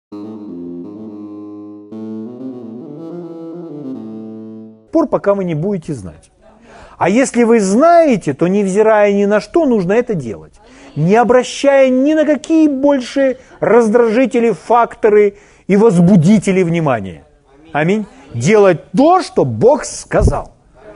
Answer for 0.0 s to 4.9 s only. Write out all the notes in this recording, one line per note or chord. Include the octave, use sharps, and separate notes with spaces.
G#2
A2
G#2
F2
G#2
A2
G#2
A2
B2
C3
B2
A2
B2
E3
D3
E3
F3
E3
F3
E3
D3
C3
A2